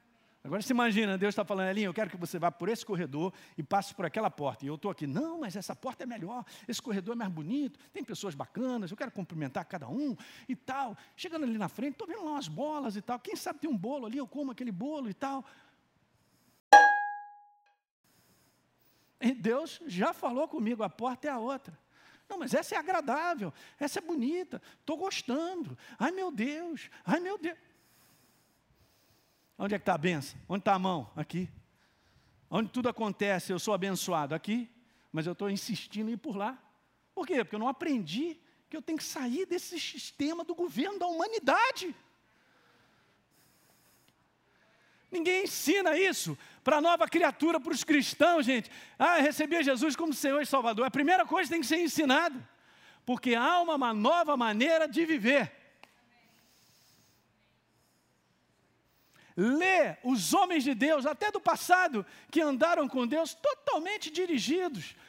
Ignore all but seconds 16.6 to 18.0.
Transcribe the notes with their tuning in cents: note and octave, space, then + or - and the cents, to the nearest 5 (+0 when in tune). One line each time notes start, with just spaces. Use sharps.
G#5 -15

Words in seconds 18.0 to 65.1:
E Deus já falou comigo, a porta é a outra. Não, mas essa é agradável, essa é bonita, estou gostando. Ai meu Deus, ai meu Deus. Onde é que está a benção? Onde está a mão? Aqui. Onde tudo acontece, eu sou abençoado? Aqui. Mas eu estou insistindo em ir por lá. Por quê? Porque eu não aprendi que eu tenho que sair desse sistema do governo da humanidade. Ninguém ensina isso para a nova criatura, para os cristãos, gente. Ah, receber Jesus como Senhor e Salvador. A primeira coisa tem que ser ensinado, porque há uma nova maneira de viver. Lê os homens de Deus, até do passado, que andaram com Deus totalmente dirigidos.